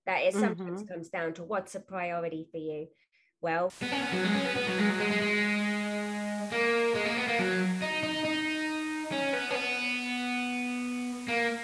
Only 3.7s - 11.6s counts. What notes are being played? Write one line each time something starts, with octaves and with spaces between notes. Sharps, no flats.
B3
C#4
B3
F#3
G#3
C#4
B3
B3
F#3
G#3
F#3
G#3
G#3
G#3
A#3
G#3
A#3
B3
A#3
F#3
D#4
D#4
D#4
C#4
B3
C#4
B3
A#3